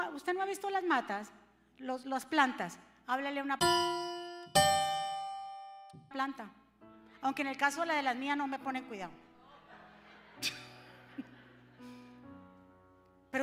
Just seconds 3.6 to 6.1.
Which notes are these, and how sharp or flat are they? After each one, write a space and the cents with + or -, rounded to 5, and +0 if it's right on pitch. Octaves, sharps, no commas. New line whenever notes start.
F4 +0 B5 +0
D5 +35 G5 +0 C6 +0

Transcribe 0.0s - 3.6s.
usted no ha visto las matas, los, las plantas. Háblale a una